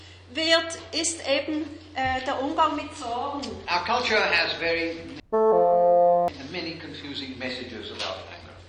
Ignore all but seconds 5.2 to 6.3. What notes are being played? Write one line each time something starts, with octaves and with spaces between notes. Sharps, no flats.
A3
F3